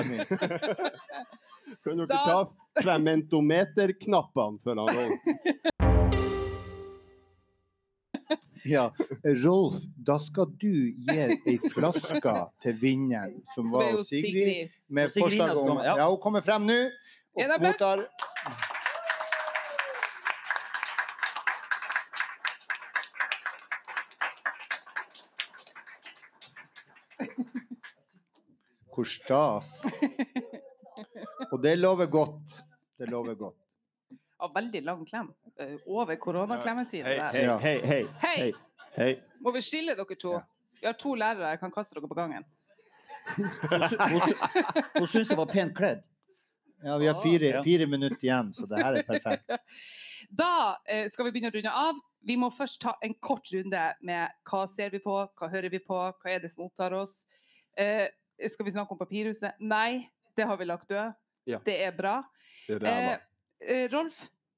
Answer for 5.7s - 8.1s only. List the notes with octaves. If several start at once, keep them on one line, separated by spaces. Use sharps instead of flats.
B1 F2 G#2
G4